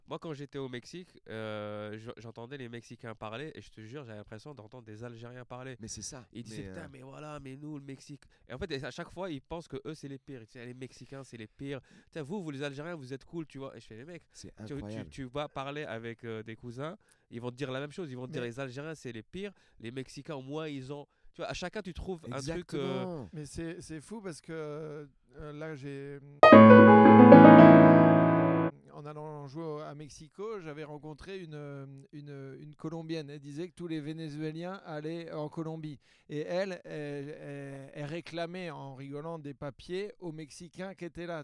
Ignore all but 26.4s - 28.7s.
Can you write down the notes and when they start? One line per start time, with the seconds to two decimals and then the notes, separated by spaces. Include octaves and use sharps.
26.43 D#5
26.52 A2 C#5
26.70 B4
26.79 A2
26.88 G#4
27.05 A2 G#4
27.19 B3
27.31 E3 C#4
27.45 D#4
27.58 E3 E4